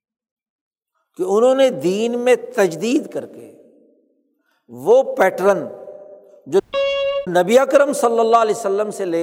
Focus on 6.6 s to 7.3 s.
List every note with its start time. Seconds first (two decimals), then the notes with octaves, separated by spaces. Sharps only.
6.74 C#5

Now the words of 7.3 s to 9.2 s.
نبی اکرم صلی اللہ علیہ وسلم سے لے